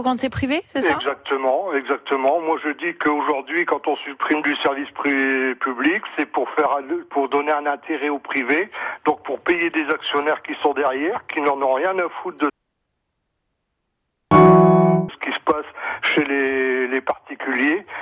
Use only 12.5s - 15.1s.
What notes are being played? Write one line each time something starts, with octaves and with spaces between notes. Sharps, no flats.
E3 F#3 D5 C#6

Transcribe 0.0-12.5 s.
quand c'est privé, c'est ça? Exactement, exactement. Moi, je dis qu'aujourd'hui, quand on supprime du service public, c'est pour faire pour donner un intérêt au privé, donc pour payer des actionnaires qui sont derrière, qui n'en ont rien à foutre de